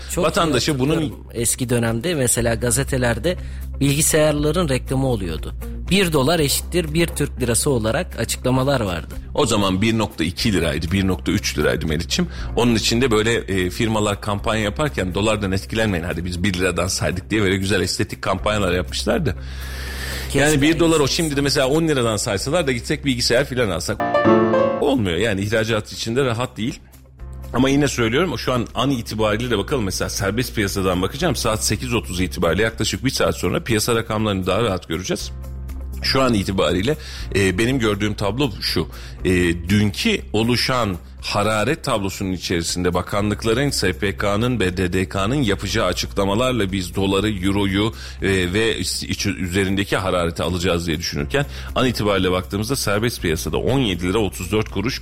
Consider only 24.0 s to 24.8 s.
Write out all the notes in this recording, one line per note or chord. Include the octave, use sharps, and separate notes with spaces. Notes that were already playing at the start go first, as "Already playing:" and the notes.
Already playing: A#1 D5
D5
A2 F3 A3 C#5
C5
C#5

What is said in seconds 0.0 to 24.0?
Çok Vatandaşı bunun eski dönemde mesela gazetelerde bilgisayarların reklamı oluyordu. 1 dolar eşittir 1 Türk lirası olarak açıklamalar vardı. O zaman 1.2 liraydı, 1.3 liraydı Meriç'im. Onun içinde böyle e, firmalar kampanya yaparken dolardan etkilenmeyin hadi biz 1 liradan saydık diye böyle güzel estetik kampanyalar yapmışlardı. Yani 1 dolar o şimdi de mesela 10 liradan saysalar da gitsek bilgisayar filan alsak